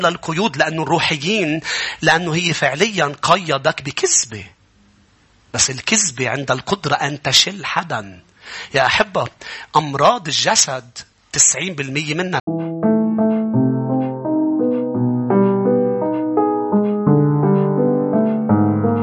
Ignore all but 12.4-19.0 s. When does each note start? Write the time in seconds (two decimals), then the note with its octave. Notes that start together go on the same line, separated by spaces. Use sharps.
12.47 E3
12.83 A3
13.18 A3
13.54 C3
13.89 C4
14.25 D#4
14.59 B3
14.95 B2
15.30 G3
15.65 B3
16.01 D#4
16.37 G#4
16.72 G#3
17.07 D3
17.43 G3
17.77 B3
18.13 A3
18.49 G#2
18.84 A#3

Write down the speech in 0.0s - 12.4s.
للقيود لأنه الروحيين لأنه هي فعليا قيدك بكذبة. بس الكذبة عند القدرة أن تشل حدا. يا أحبة أمراض الجسد 90% منها